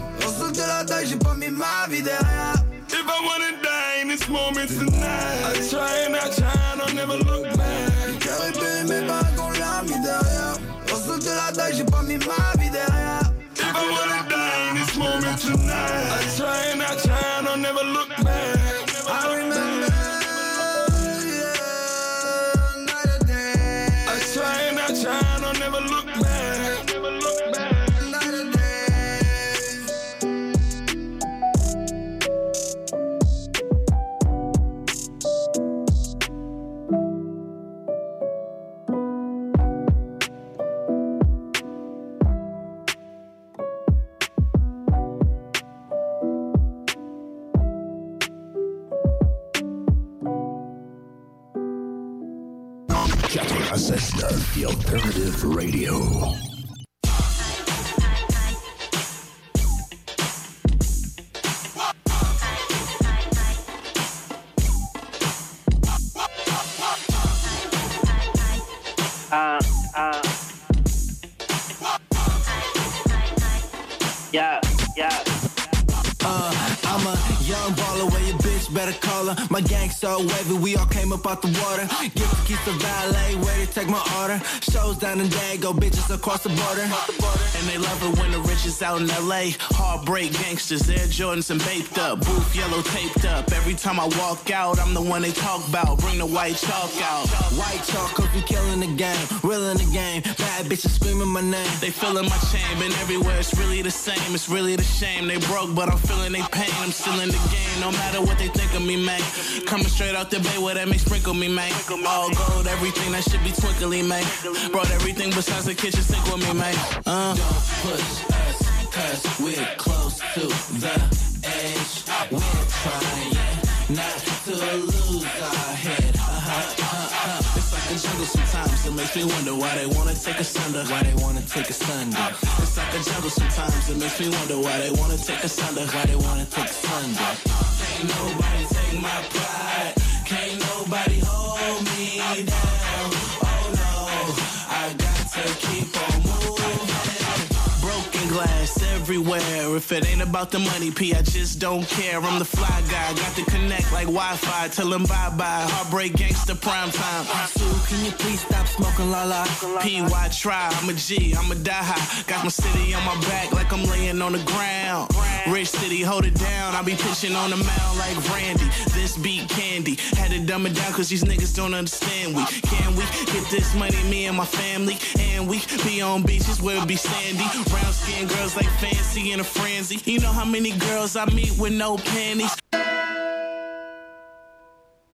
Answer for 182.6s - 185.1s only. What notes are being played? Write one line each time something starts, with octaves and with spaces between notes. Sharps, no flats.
E4 B4